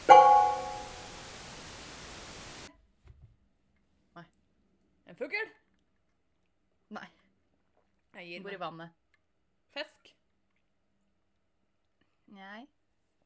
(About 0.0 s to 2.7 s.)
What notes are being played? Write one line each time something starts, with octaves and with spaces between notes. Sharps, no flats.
B4 C5 F#5 G#5 C#6